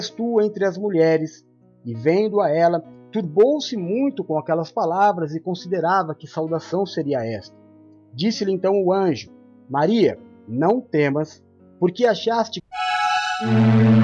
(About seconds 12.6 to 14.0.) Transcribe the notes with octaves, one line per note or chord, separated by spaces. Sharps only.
F#5 G#5 E6 F#6
A#2 A3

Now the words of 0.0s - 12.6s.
és tu entre as mulheres. E vendo a ela, turbou-se muito com aquelas palavras e considerava que saudação seria esta. Disse-lhe então o anjo: Maria, não temas, porque achaste